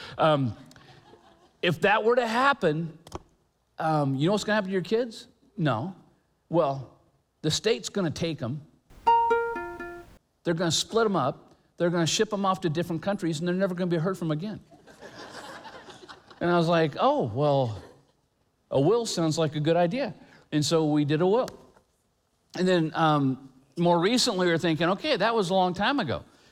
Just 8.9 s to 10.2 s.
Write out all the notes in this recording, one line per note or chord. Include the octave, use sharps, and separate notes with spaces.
A#4 A#5
A#4
F4
F4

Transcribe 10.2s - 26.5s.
they're going to split them up, they're going to ship them off to different countries, and they're never going to be heard from again. and I was like, oh, well, a will sounds like a good idea. And so we did a will. And then um, more recently, we were thinking, okay, that was a long time ago.